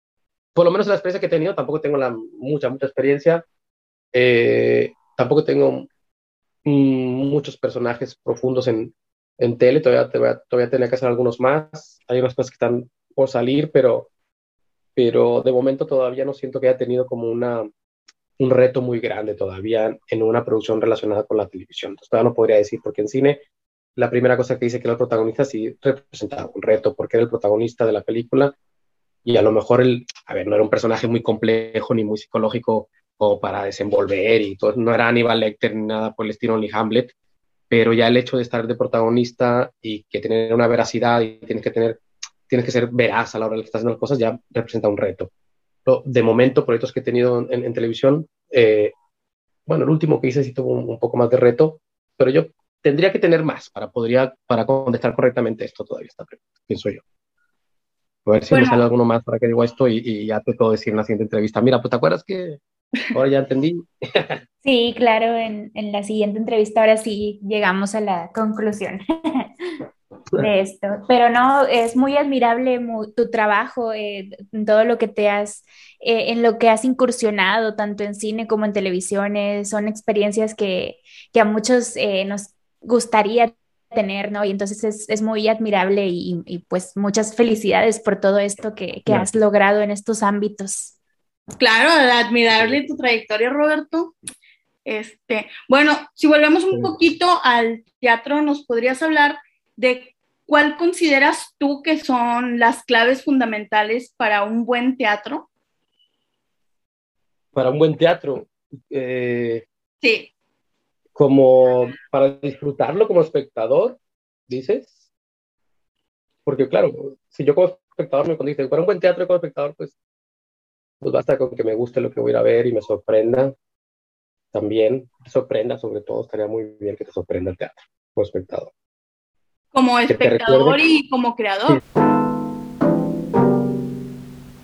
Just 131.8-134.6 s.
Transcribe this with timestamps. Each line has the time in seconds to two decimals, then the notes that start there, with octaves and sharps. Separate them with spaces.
131.96 D#3 G#3 B3 F4 A4 B4
132.81 E3 F3 G#3 C4 D4 E4
133.34 C#3 F#3 G3 B3 G4 A#4